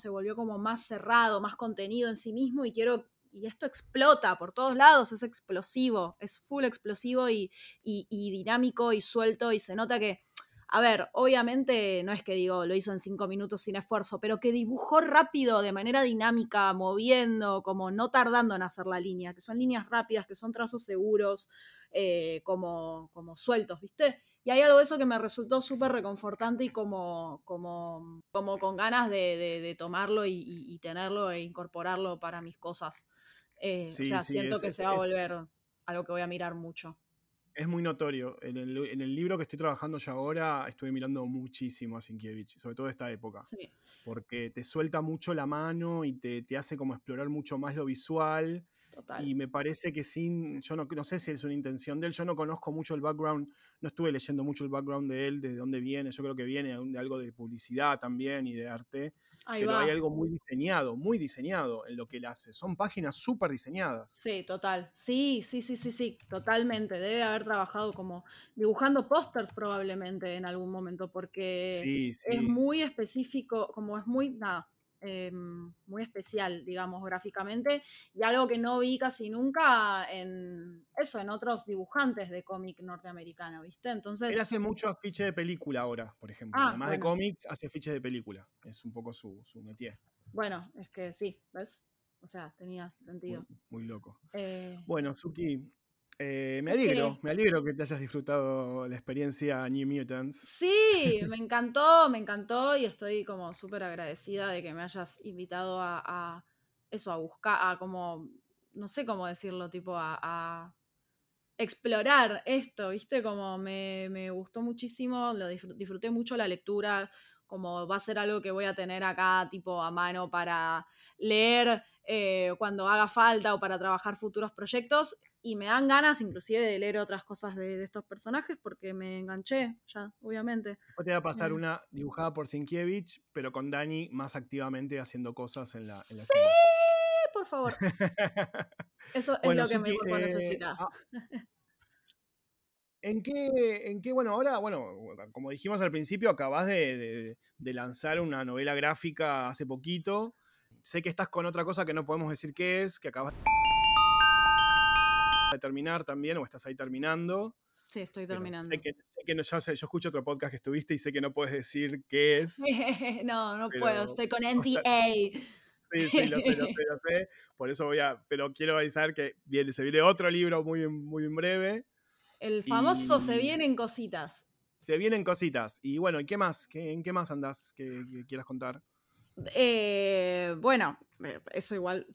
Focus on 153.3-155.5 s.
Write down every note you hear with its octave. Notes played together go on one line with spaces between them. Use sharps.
A5 D7
F7
A5
F7
D#6
G6 F7
A5
G7
G6
F7
D#6 D#7
A5
G7